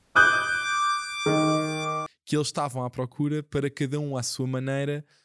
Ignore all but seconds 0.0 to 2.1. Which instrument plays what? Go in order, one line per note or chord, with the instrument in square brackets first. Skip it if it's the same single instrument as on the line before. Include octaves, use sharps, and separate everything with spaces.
[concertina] D6 [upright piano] D#6 F#6 G6
[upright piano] D#3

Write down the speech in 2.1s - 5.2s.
que eles estavam à procura para cada um à sua maneira